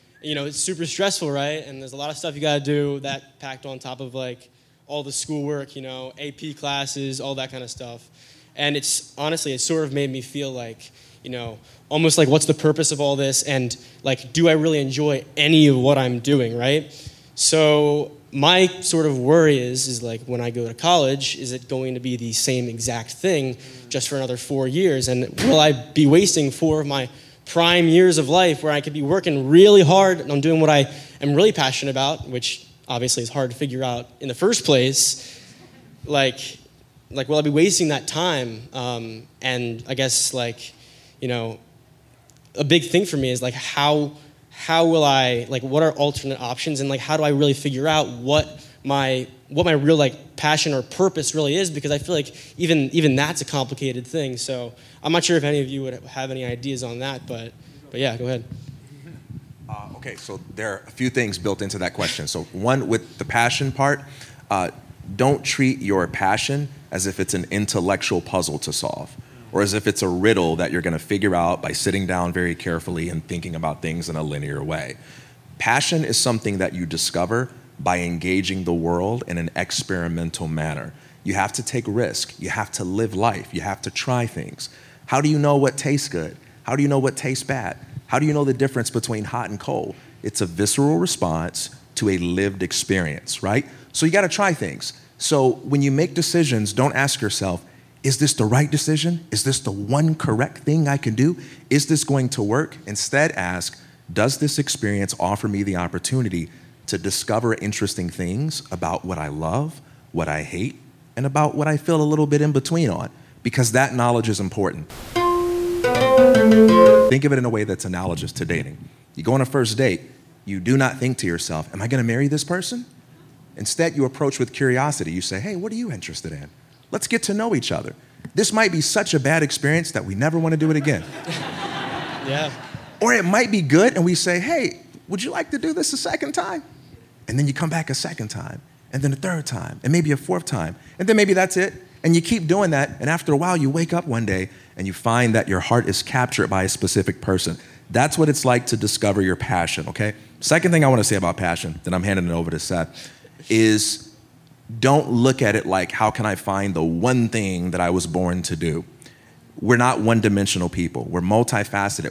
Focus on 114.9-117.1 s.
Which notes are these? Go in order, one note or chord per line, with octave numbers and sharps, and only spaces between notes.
F4
B3
D4
C4
B3
A3
A3
F3
G#3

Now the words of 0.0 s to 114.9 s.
You know, it's super stressful, right? And there's a lot of stuff you got to do that packed on top of like all the schoolwork, you know, AP classes, all that kind of stuff. And it's honestly, it sort of made me feel like, you know, almost like what's the purpose of all this? And like, do I really enjoy any of what I'm doing, right? So my sort of worry is is like when I go to college, is it going to be the same exact thing just for another four years? And will I be wasting four of my prime years of life where I could be working really hard and on doing what I am really passionate about, which obviously is hard to figure out in the first place? Like, like will I be wasting that time? Um, and I guess like, you know, a big thing for me is like how how will I like what are alternate options and like how do I really figure out what my what my real like passion or purpose really is because I feel like even even that's a complicated thing. So I'm not sure if any of you would have any ideas on that, but but yeah, go ahead. Uh, okay, so there are a few things built into that question. So, one with the passion part, uh, don't treat your passion as if it's an intellectual puzzle to solve or as if it's a riddle that you're going to figure out by sitting down very carefully and thinking about things in a linear way. Passion is something that you discover by engaging the world in an experimental manner. You have to take risk, you have to live life, you have to try things. How do you know what tastes good? How do you know what tastes bad? How do you know the difference between hot and cold? It's a visceral response to a lived experience, right? So you got to try things. So when you make decisions, don't ask yourself, is this the right decision? Is this the one correct thing I can do? Is this going to work? Instead, ask, does this experience offer me the opportunity to discover interesting things about what I love, what I hate, and about what I feel a little bit in between on? Because that knowledge is important.